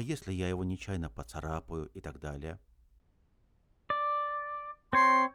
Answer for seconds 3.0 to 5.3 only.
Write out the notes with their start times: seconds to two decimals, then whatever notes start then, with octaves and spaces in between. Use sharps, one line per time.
3.90 D5
4.93 C4 C#5 C6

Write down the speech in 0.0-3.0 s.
если я его нечаянно поцарапаю и так далее?